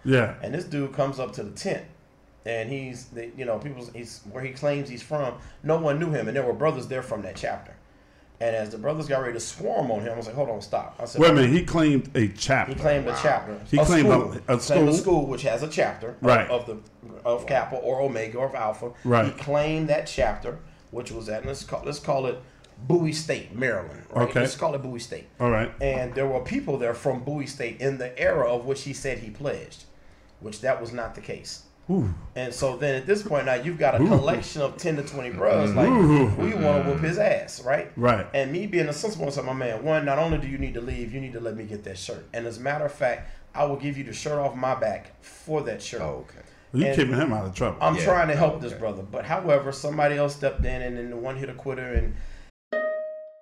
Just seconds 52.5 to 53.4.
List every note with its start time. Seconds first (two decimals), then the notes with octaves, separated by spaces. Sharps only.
52.72 D#5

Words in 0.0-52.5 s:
Yeah. And this dude comes up to the tent, and he's, the, you know, people, he's where he claims he's from. No one knew him, and there were brothers there from that chapter. And as the brothers got ready to swarm on him, I was like, "Hold on, stop!" I said, Wait a minute. He claimed a chapter. He claimed a chapter. He claimed school. a- a He claimed school. a school which has a chapter of- Right. of, the of Kappa or Omega or of Alpha. Right. He claimed that chapter, which was at let's call let's call it Bowie State, Maryland. Right. Okay. Let's call it Bowie State. All right. And there were people there from Bowie State in the era of which he said he pledged, which that was not the case. And so then at this point now you've got a collection of ten to twenty bros like we want to whoop his ass, right? Right. And me being a sensible one, said, my man, one, not only do you need to leave, you need to let me get that shirt. And as a matter of fact, I will give you the shirt off my back for that shirt. Oh, okay. You And- keeping him out of trouble. I'm Yeah. trying to help Oh, this okay. brother. But however, somebody else stepped in and then the one hit a quitter and